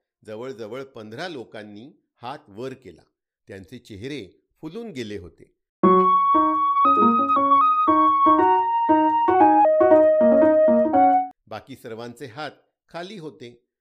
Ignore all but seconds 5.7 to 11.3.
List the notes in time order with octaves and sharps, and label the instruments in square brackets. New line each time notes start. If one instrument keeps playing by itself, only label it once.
[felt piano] F#3 [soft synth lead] C#6
[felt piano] D#4
[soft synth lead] C#6
[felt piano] C#4 [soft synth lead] D#6
[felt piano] G#3
A#3
C#4
[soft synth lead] D#6
[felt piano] C#4 [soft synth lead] C#6
[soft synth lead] C#6
D#6
[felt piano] D#4 [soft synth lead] C#6
[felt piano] D#4
[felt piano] F#4 [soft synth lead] A#5
[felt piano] D#4
F#4
[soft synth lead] F#5
[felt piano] D#4 [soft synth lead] G#5
[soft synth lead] D#5
[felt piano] F#4
[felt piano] D#4 [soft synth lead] D#5
[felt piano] A#3
C#4
D#4
A#3
D#4
[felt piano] C#4 [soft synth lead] F#5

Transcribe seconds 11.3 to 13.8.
बाकी सर्वांचे हात खाली होते.